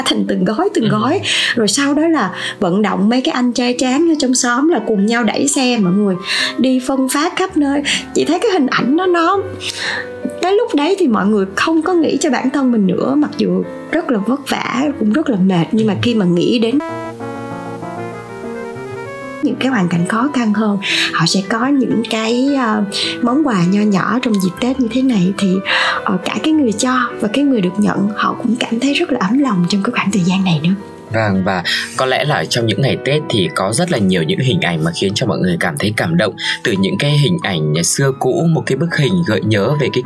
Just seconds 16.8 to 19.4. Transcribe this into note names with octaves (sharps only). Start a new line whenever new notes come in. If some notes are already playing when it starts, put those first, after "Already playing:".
Already playing: E4
A#2
A#2
A#2 C#4
A#2
F3
A#2
F3 E4
A#2 F4
A#3 G#4
G3 A#4
A#3 G#4
C5
G3
A#4
C3 A#4
G#4
C3 A#4
C3 C#5
C4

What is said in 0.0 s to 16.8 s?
thành từng gói từng gói. Rồi sau đó là vận động mấy cái anh trai tráng ở trong xóm là cùng nhau đẩy xe mọi người đi phân phát khắp nơi. Chị thấy cái hình ảnh đó nó tới lúc đấy thì mọi người không có nghĩ cho bản thân mình nữa mặc dù rất là vất vả cũng rất là mệt nhưng mà khi mà nghĩ đến